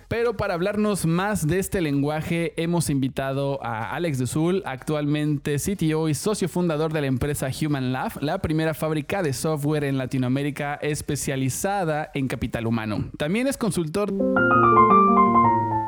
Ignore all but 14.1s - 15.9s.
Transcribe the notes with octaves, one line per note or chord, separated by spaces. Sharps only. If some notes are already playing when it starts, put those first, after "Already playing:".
Already playing: G3
C4
A#2 F6
A#2 D#6
D6
A3 C6
G3 D6
A#3
C6
A#2
C6
A2 A#5
A2
A5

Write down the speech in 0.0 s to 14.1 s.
Pero para hablarnos más de este lenguaje, hemos invitado a Alex de actualmente CTO y socio fundador de la empresa Human Lab, la primera fábrica de software en Latinoamérica especializada en capital humano. También es consultor